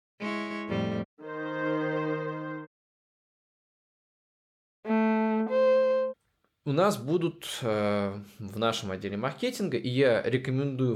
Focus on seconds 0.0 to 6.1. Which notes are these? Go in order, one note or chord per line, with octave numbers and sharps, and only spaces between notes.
G#3 E4 C#5
F2 A2 G3
D#3 C5
A3
C5